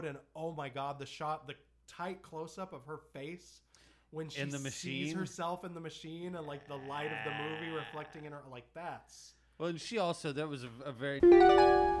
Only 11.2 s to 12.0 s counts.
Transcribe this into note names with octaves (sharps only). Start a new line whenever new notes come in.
F4
G4
F#5
D5
G#5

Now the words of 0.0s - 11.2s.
And oh my god, the shot, the tight close up of her face when she In the sees herself in the machine and like the light of the movie reflecting in her, like that's Well, and she also that was a, a very